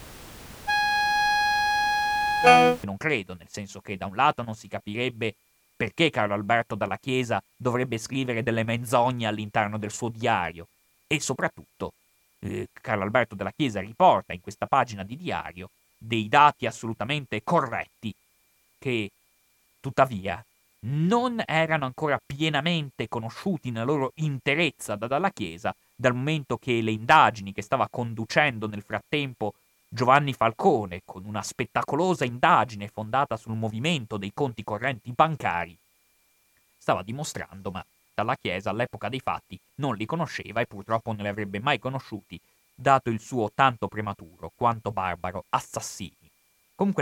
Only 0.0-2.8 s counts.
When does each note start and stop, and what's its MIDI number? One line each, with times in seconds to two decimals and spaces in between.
0.68 2.48 80
2.44 2.67 52
2.44 2.67 59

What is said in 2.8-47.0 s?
non credo, nel senso che da un lato non si capirebbe perché Carlo Alberto dalla Chiesa dovrebbe scrivere delle menzogne all'interno del suo diario e soprattutto eh, Carlo Alberto della Chiesa riporta in questa pagina di diario dei dati assolutamente corretti che tuttavia non erano ancora pienamente conosciuti nella loro interezza da, dalla Chiesa, dal momento che le indagini che stava conducendo nel frattempo Giovanni Falcone, con una spettacolosa indagine fondata sul movimento dei conti correnti bancari, stava dimostrando, ma dalla Chiesa all'epoca dei fatti non li conosceva e purtroppo non li avrebbe mai conosciuti, dato il suo tanto prematuro quanto barbaro assassini. Comunque